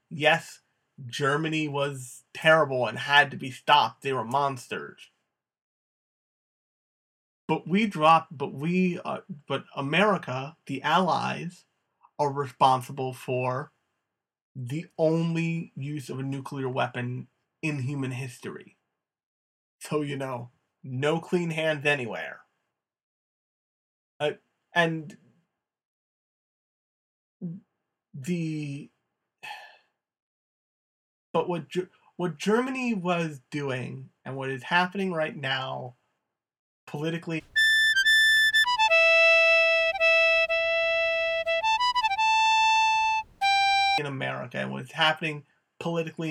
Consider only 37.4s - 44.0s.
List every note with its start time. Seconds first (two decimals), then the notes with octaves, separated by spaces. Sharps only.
37.56 A6
37.95 G6
38.05 A6
38.53 A6
38.66 B5
38.78 A5
38.89 E5
39.93 G5
39.99 E5
40.49 E5
41.46 E5
41.62 A5
41.79 B5
41.95 B5
42.02 A5
42.09 G5
42.17 A5
43.41 G5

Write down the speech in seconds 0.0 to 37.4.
yes, Germany was terrible and had to be stopped. They were monsters. But we dropped. But we. Uh, but America, the Allies, are responsible for the only use of a nuclear weapon in human history. So you know, no clean hands anywhere. Uh, and the but what what Germany was doing and what is happening right now politically